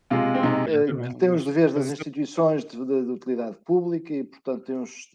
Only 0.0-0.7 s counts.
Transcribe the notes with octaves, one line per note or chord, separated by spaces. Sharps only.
C3 G#3 F4
C4
C3 G#3 D#4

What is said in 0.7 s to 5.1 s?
É, tem os deveres das instituições de, de, de, utilidade pública e, portanto, tem, os,